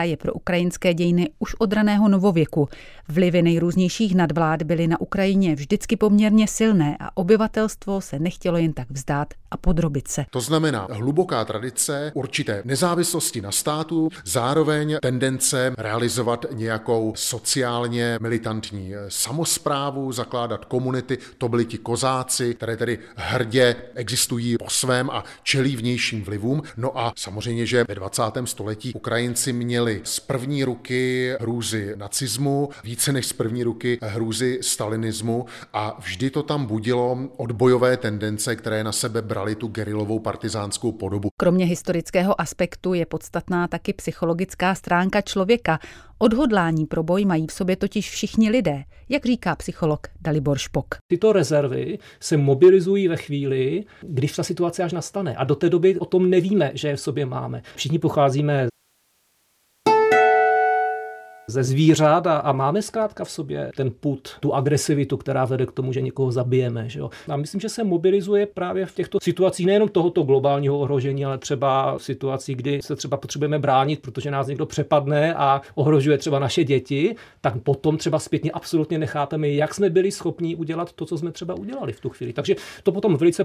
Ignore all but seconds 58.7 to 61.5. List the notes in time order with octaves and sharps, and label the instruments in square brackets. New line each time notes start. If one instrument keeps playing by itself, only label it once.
[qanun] A4
[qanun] E5 [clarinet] F#5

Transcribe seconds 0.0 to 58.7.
je pro ukrajinské dějiny už od raného novověku. Vlivy nejrůznějších nadvlád byly na Ukrajině vždycky poměrně silné a obyvatelstvo se nechtělo jen tak vzdát a podrobit se. To znamená hluboká tradice určité nezávislosti na státu, zároveň tendence realizovat nějakou sociálně militantní samozprávu, zakládat komunity, to byli ti kozáci, které tedy hrdě existují po svém a čelí vnějším vlivům. No a samozřejmě, že ve 20. století Ukrajinci měli z první ruky hrůzy nacismu, více než z první ruky hrůzy stalinismu a vždy to tam budilo odbojové tendence, které na sebe brali tu gerilovou partizánskou podobu. Kromě historického aspektu je podstatná taky psychologická stránka člověka. Odhodlání pro boj mají v sobě totiž všichni lidé, jak říká psycholog Dalibor Špok. Tyto rezervy se mobilizují ve chvíli, když ta situace až nastane. A do té doby o tom nevíme, že je v sobě máme. Všichni pocházíme